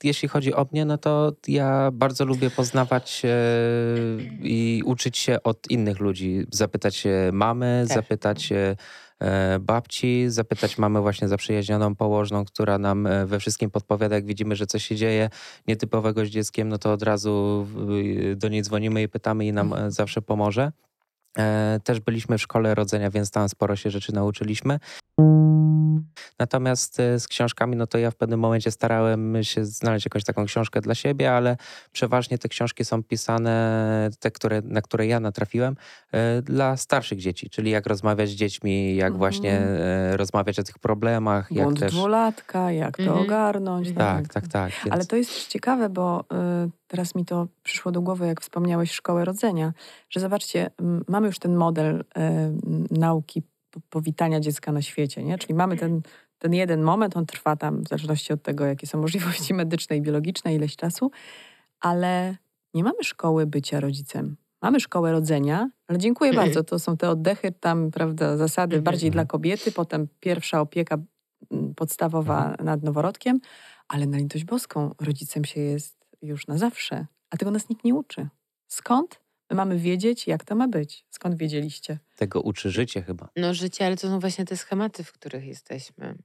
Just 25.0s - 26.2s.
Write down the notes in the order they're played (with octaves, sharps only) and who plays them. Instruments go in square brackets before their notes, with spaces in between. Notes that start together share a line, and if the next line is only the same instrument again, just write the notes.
[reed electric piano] D#3